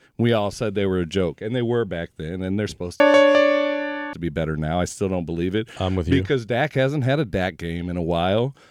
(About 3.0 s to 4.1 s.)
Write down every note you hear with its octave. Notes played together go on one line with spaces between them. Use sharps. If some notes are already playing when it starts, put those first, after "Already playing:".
Already playing: D4 C#5 D5
C#5
D5